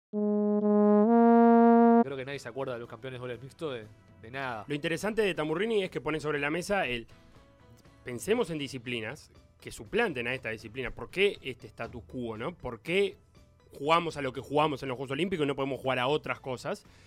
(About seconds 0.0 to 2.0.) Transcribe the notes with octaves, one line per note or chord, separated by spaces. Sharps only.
G#3
G#3
A#3